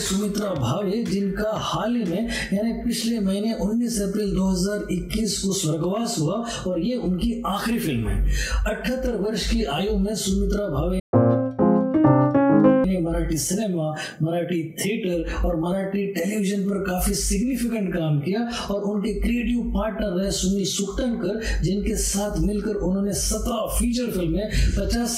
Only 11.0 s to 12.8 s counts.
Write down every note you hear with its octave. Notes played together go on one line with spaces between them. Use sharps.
A#2 C4
F3 G#3 C4
D#4
C3 D4
C#4
D#3 G#3
C4